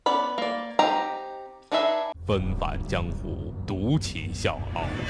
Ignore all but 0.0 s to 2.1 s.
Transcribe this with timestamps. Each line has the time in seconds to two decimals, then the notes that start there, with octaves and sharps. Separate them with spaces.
0.06 B3 C#4 D5 B5
0.38 A#3 D5
0.79 C4 D#4 G4 A#5
1.72 D4 D#4 G#4 B4 E5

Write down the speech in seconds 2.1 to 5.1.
纷返江湖，独起笑傲，